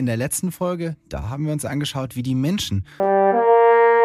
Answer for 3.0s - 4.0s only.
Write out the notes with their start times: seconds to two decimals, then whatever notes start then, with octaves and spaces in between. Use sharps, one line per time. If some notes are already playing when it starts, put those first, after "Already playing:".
Already playing: G3
3.33 A#3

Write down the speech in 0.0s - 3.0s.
In der letzten Folge, da haben wir uns angeschaut, wie die Menschen